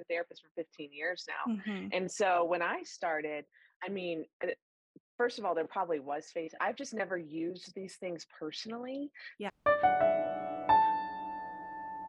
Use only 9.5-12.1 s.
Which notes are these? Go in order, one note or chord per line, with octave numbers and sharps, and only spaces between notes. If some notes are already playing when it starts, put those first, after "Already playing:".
D5
F#5
E5
A5